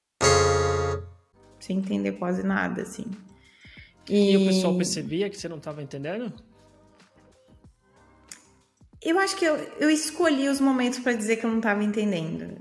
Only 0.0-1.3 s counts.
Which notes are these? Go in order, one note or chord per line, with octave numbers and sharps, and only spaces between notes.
F2 C#3 C#5 C6